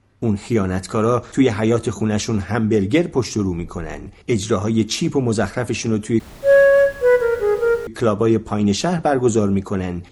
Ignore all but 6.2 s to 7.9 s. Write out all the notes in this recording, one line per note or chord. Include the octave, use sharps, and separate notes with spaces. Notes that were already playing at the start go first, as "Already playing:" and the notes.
C#5
B4
A#4
G#4
A#4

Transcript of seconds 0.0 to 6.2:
اون خیانتکارا توی حیات خونشون همبرگر پشت رو می‌کنن اجراهای چیپ و مزخرفشون رو توی